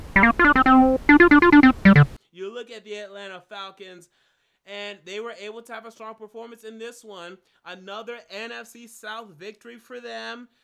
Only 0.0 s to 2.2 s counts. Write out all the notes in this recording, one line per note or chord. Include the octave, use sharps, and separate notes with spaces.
G3
A#3
F4
D4
C4
C4
D4
F4
D4
F4
D4
C4
G3
D3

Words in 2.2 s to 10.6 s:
You look at the Atlanta Falcons and they were able to have a strong performance in this one. Another NFC South victory for them.